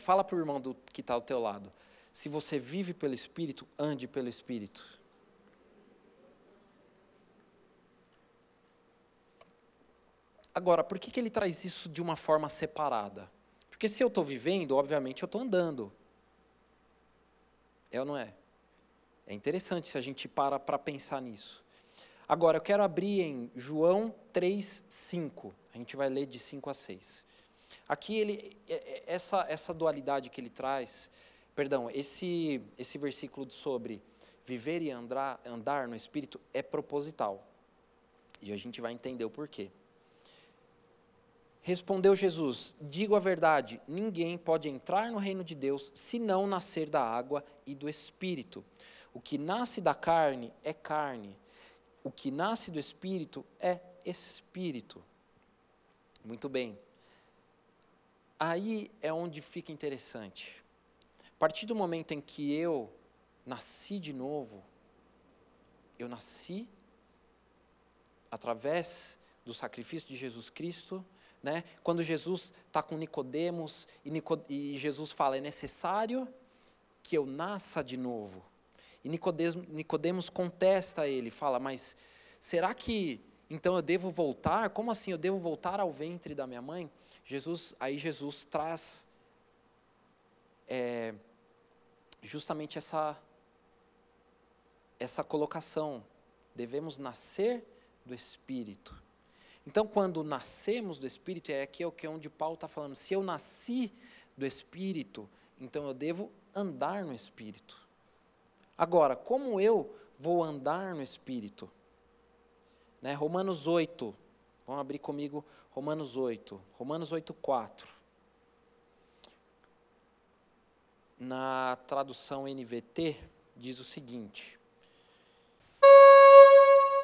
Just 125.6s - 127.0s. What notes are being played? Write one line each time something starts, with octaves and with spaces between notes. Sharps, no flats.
C#5